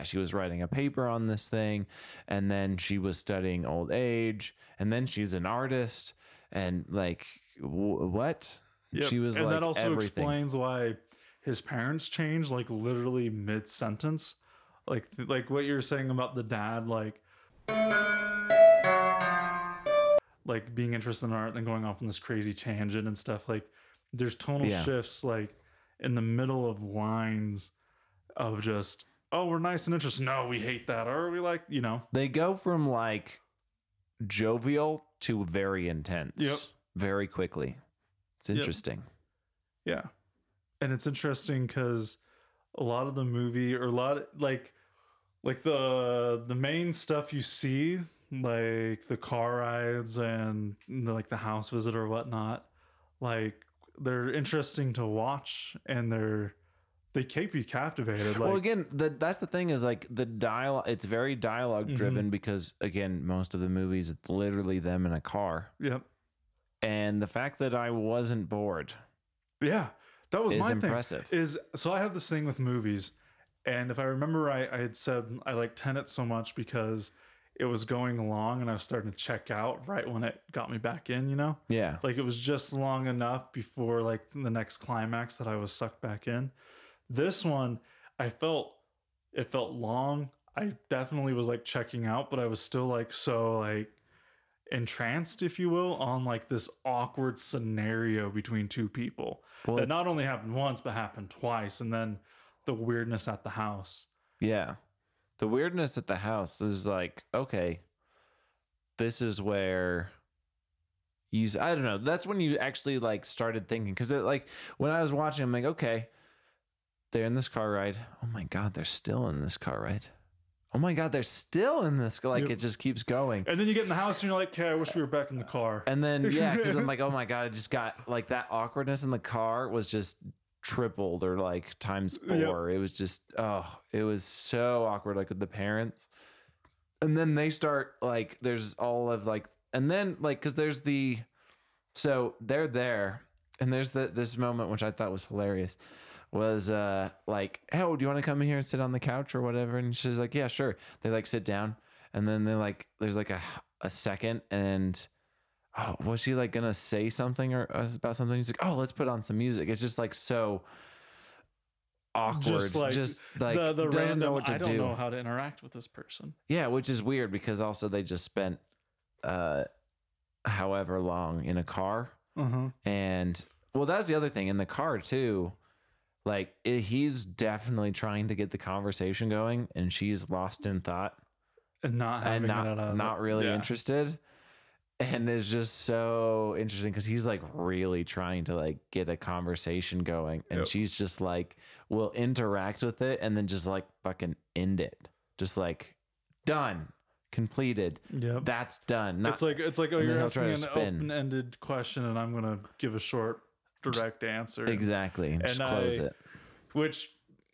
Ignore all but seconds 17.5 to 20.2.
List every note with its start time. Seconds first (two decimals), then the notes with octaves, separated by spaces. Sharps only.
17.68 A3
17.90 G#3
18.50 E5
18.84 F#3
19.20 F3
19.86 D5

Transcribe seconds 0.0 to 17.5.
she was writing a paper on this thing, and then she was studying old age, and then she's an artist, and like, w- what? Yep. She was and like that also everything. explains why his parents changed like literally mid sentence like like what you're saying about the dad like